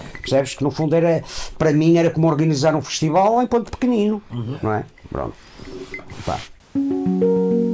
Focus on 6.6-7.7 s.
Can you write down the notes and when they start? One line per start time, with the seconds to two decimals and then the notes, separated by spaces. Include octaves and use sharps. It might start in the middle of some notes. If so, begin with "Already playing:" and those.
6.75 C#4
6.91 F#4
7.06 F#3
7.22 A#4
7.36 F#3
7.51 A#3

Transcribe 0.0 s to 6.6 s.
percebes que no fundo era, para mim era como organizar um festival em ponto pequenino, não é? Pronto. Pá,